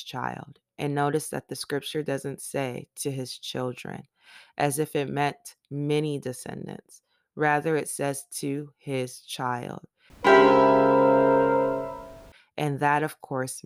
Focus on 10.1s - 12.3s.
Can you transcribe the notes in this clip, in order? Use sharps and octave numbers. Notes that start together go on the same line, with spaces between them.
C#3 G#3 F4 G4 A#4 C5 E5 B5